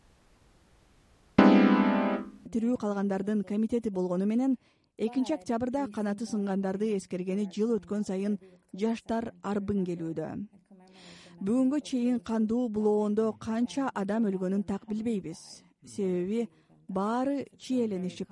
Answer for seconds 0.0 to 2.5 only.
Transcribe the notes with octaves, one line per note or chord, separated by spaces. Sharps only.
G3 G#3 B3 C4 D4 E4